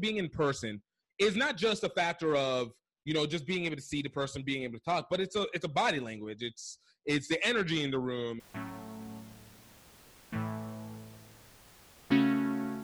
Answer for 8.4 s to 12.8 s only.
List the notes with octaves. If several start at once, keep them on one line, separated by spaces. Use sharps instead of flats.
A2 F#3 A3 C#4
A2 E3 A3
C#3 A3 C#4 F#4